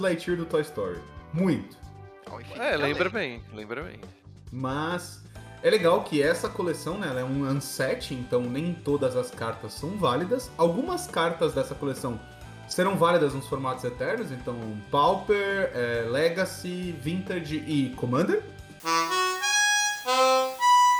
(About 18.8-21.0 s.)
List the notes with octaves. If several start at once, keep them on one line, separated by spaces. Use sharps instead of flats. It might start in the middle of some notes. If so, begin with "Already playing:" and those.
E3
F#4
G#5
C4
B5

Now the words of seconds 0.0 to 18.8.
Lightyear do Toy Story. Muito. É, lembra bem, lembra bem. Mas é legal que essa coleção, né, ela é um unset, então nem todas as cartas são válidas. Algumas cartas dessa coleção serão válidas nos formatos eternos, então Pauper, é, Legacy, Vintage e Commander.